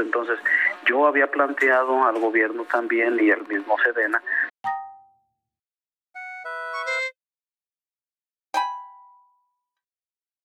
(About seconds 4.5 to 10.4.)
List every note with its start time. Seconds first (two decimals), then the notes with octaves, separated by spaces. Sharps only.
4.64 G5 A#5 D#6 A#6
6.15 F#5
6.45 B4 E5
6.73 C#6
6.86 C5
8.54 G5 G#5 B5